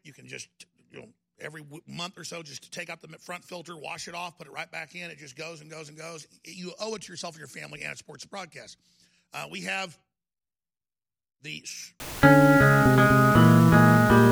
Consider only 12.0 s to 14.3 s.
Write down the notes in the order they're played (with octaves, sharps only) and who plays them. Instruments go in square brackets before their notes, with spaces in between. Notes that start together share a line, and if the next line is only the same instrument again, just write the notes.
[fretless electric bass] D3 [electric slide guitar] C#4
[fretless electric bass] C#3 [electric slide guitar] G#3
[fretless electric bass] C3
[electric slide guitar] G#3
[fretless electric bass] C3
[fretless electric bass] A#2 [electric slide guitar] E3
[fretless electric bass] A#2 [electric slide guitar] G#3
[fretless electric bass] A#2 [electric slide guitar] G3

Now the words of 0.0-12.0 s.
You can just, you know, every month or so, just take out the front filter, wash it off, put it right back in. It just goes and goes and goes. You owe it to yourself and your family, and it supports the broadcast. Uh, we have the